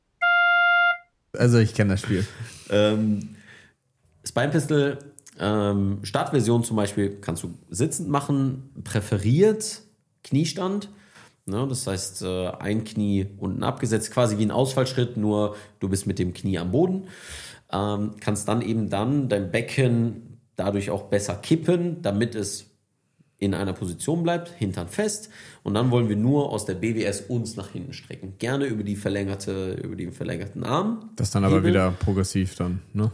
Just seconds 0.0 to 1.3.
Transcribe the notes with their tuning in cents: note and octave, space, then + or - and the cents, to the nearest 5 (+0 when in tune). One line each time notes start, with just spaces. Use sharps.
F5 +0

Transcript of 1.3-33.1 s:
also ich kenne das Spiel. Ähm, Spine Pistol ähm, Startversion zum Beispiel kannst du sitzend machen, präferiert Kniestand. Ne, das heißt, äh, ein Knie unten abgesetzt, quasi wie ein Ausfallschritt, nur du bist mit dem Knie am Boden. Ähm, kannst dann eben dann dein Becken dadurch auch besser kippen, damit es in einer Position bleibt, Hintern fest und dann wollen wir nur aus der BWS uns nach hinten strecken. Gerne über die verlängerte, über den verlängerten Arm. Das dann aber Hebel. wieder progressiv dann, ne?